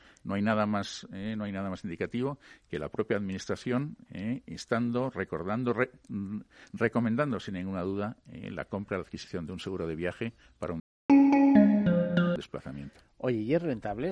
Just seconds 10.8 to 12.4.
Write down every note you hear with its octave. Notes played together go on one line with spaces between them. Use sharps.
C#4
C#4
G#3
F3
F3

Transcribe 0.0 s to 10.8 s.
No hay nada más, eh, no hay nada más indicativo que la propia Administración instando, recordando, recomendando sin ninguna duda la compra, la adquisición de un seguro de viaje para un